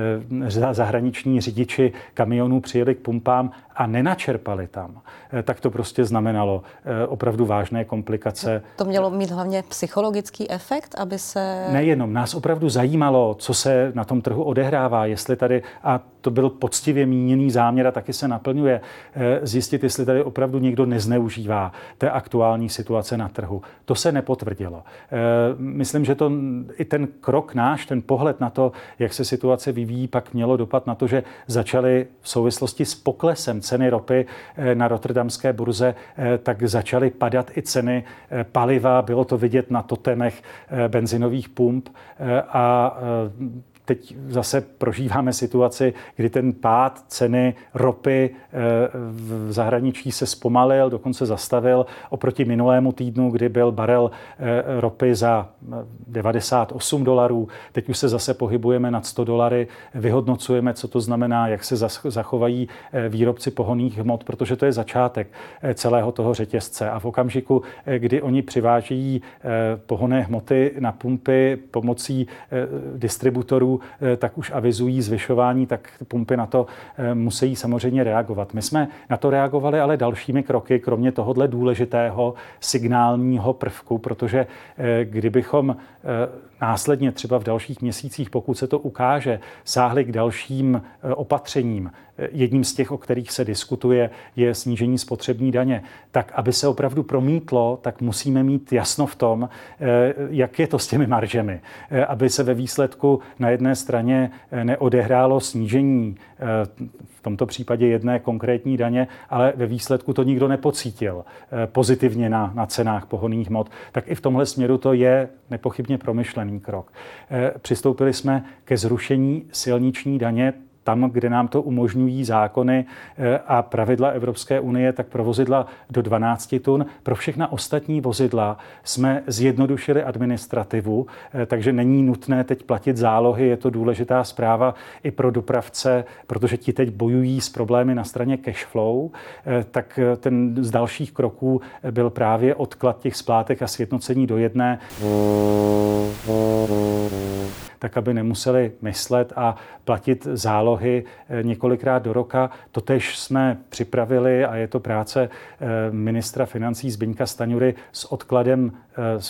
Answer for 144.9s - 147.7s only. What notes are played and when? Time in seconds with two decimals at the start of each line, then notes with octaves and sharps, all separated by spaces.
145.01 G#2
146.27 A2
146.68 G#2
147.10 G2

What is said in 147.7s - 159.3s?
tak aby nemuseli myslet a platit zálohy několikrát do roka. Totež jsme připravili a je to práce eh, ministra financí Zbyňka Staňury s odkladem eh,